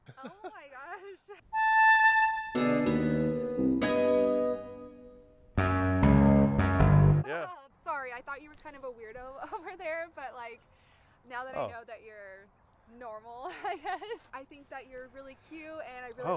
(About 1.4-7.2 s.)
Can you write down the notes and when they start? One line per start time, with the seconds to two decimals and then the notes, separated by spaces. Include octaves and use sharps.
1.53 A5
2.55 B2 D3 G#4
2.86 D#2 B3
3.57 C2
3.82 G2 B3 D#5 G#5
5.58 F#2
6.02 C#2
6.58 F#2
6.79 G1